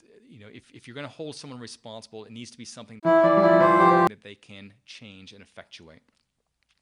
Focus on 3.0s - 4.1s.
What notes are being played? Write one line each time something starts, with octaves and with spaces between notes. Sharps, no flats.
E3 E4
E3 D5
G3
F3 E4
E3 C5
F3 G4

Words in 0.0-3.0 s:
you know, if, if you're going to hold someone responsible, it needs to be something